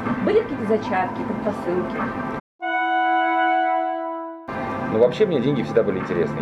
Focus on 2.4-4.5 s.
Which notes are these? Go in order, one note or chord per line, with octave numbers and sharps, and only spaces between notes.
E4 F#5